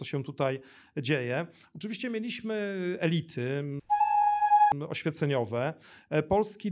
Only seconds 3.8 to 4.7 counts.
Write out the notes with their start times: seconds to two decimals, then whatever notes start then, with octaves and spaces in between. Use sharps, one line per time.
3.90 G#5
4.00 A5
4.09 G#5